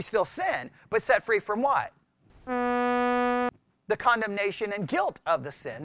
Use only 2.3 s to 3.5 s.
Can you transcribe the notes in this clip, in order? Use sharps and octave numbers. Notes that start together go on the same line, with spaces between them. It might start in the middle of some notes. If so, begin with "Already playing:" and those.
B3